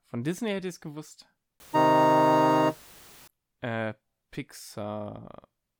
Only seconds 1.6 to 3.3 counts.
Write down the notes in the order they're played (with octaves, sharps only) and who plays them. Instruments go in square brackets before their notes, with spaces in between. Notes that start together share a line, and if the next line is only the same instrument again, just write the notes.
[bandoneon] C3 D#3 D#4 A#5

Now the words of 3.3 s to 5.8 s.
Äh, Pixar.